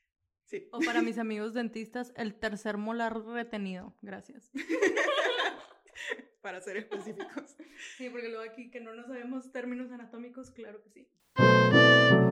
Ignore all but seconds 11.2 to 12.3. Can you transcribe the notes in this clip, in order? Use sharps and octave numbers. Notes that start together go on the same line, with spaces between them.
B2 F#3 A3 C5
B2 A3 C4 E4 A4 D5
C3 F#3 A3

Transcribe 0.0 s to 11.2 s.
Sí. O para mis amigos dentistas, el tercer molar retenido. Gracias. Para ser específicos. Sí, porque luego aquí que no nos sabemos términos anatómicos, claro que sí.